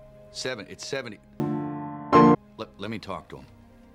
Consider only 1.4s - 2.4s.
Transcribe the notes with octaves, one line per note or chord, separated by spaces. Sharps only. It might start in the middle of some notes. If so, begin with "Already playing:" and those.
Already playing: D3 F3 A3
D3 F3 A#3 C6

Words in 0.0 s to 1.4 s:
Seven. It's seventy.